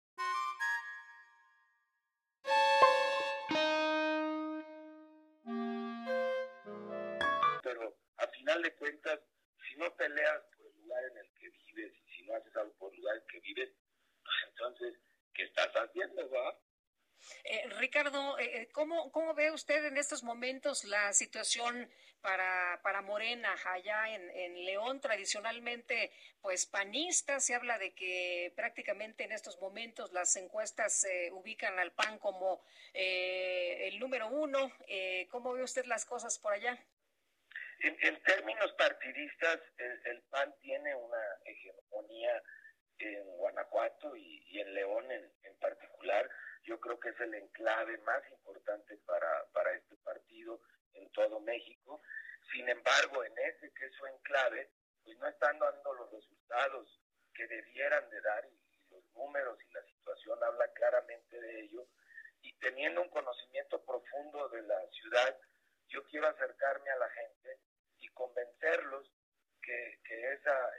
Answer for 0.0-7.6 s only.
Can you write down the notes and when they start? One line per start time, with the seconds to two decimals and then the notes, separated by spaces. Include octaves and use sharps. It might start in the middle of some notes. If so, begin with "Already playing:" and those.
0.18 F#4 C6
0.34 D6
0.60 A#5 G#6
2.46 C#5 A5
2.82 C5
3.51 D#4 D#5
5.47 A#3 G4
6.07 C5
6.65 A#2 F3 G#3
6.89 D5 E5
7.21 C#6 G#6
7.43 D3 B4 D6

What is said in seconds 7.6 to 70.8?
Pero a final de cuentas, si no peleas por el lugar en el que vives y si no haces algo por el lugar en el que vives, pues entonces, ¿qué estás haciendo, va? Ricardo, eh, eh, ¿cómo, ¿cómo ve usted en estos momentos la situación para, para Morena allá en, en León? Tradicionalmente, pues panista, se habla de que prácticamente en estos momentos las encuestas eh, ubican al PAN como el número uno. ¿Cómo ve usted las cosas por allá? En, términos partidistas, el, PAN tiene una hegemonía en Guanajuato y, en León en, particular. Yo creo que es el enclave más importante para, para este partido en todo México. Sin embargo, en ese que es su enclave, pues no están dando los resultados que debieran de dar y, los números y la situación habla claramente de ello. Y teniendo un conocimiento profundo de la ciudad, yo quiero acercarme a la gente y convencerlos que, esa